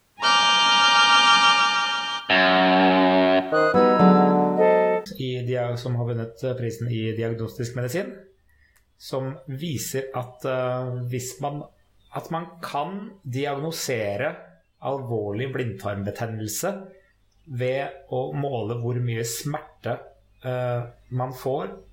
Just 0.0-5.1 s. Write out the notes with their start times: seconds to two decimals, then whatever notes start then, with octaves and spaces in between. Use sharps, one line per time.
0.21 G#5 A#5 D6 F6 G6
2.30 F#2
3.52 D#3 C5 D#6 F#6
3.74 G3 B3 D#4 F#4 B4 E6 G#6
3.99 D3 F#3 G#3 B3
4.57 A4 C5 D#5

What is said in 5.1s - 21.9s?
i, som har vunnet prisen i diagnostisk medisin, som viser at hvis man at man kan diagnosere alvorlig blindtarmbetennelse ved å måle hvor mye smerte uh, man får